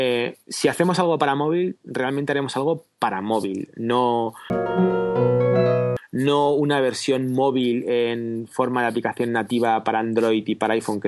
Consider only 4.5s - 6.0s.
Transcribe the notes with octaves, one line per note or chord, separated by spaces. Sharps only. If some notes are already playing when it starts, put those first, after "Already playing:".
Already playing: A#2 F#3 C#5 D#5
A#4
F#3
A#4
B2 B4
C#5
F#3 E5
D#5